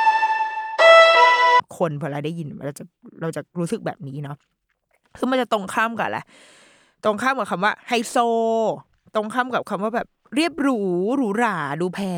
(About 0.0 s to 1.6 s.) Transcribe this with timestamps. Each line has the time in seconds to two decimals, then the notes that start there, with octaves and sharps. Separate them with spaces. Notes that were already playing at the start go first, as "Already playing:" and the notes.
Already playing: A5
0.79 E5
1.18 B4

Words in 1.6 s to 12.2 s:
คนพอเราได้ยินเราจะเราจะรู้สึกแบบนี้เนาะคือมันจะตรงข้ามกับอะไรตรงข้ามกับคำว่าไฮโซตรงข้ามกับคำว่าแบบเรียบหรูหรูหราดูแพ